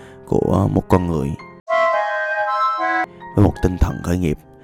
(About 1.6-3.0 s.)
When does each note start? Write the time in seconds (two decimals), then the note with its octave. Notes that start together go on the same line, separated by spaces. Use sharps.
1.68 E5 F5 C6 C#6
1.92 D#5 G#5 G6
2.46 C6 E6
2.78 E4 C#5 F#5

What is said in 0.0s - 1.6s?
của một con người